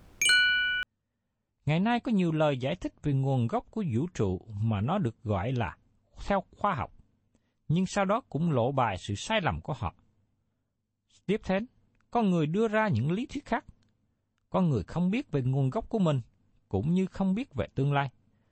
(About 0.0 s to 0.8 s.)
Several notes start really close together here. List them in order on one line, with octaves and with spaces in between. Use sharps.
D7 F#7 F#6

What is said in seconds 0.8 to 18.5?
Ngày nay có nhiều lời giải thích về nguồn gốc của vũ trụ mà nó được gọi là theo khoa học, nhưng sau đó cũng lộ bài sự sai lầm của họ. Tiếp đến, con người đưa ra những lý thuyết khác. Con người không biết về nguồn gốc của mình, cũng như không biết về tương lai.